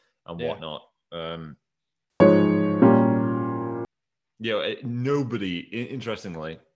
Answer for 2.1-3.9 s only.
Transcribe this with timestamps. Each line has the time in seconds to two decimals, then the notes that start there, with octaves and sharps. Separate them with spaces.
2.20 G#2 F3 G#3 C#5
2.82 A#2 G3 A#3 C#4